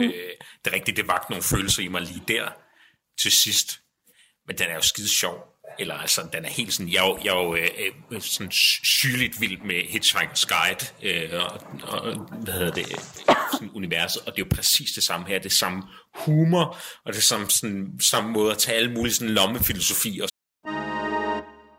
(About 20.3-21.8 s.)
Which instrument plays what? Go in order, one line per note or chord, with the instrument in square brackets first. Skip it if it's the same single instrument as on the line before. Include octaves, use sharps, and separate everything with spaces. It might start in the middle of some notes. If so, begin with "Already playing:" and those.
[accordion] D2 G#3 D#4 D#5 A#5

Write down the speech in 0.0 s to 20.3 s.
Øh, det er rigtigt, det vagt nogle følelser i mig lige der til sidst, men den er jo skide sjov. Eller altså, den er helt sådan, jeg jeg er jo øh, øh sådan sygeligt vild med Hitchhiker's Guide, øh, og, og, hvad hedder det, sådan universet, og det er jo præcis det samme her, det samme humor, og det er samme, sådan, samme måde at tage alle mulige sådan lommefilosofi, og